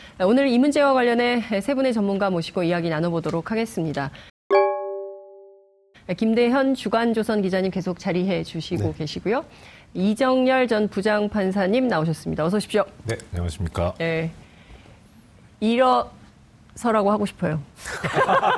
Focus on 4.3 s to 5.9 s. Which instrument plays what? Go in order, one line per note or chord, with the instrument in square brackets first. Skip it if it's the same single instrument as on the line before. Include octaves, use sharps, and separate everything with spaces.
[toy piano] G4 D5 G#5